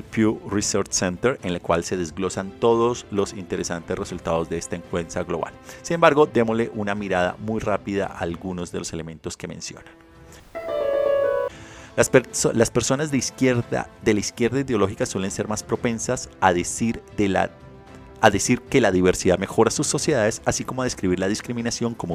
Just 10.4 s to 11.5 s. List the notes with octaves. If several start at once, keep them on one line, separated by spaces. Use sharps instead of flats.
E5
D5
C#5
D5
C#5
B4